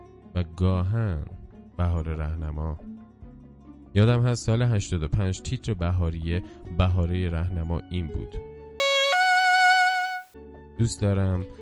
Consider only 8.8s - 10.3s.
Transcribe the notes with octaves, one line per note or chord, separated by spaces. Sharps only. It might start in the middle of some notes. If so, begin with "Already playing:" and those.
Already playing: C#5
F#5